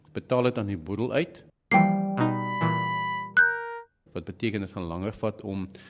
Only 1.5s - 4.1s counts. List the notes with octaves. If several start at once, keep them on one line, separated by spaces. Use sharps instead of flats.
E3 F3 G3 A#3 G5 C7
B2 D#4 B5
A#2 E3
A#4 F#6 G6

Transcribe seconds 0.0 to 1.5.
Betaal dit aan die boedel uit?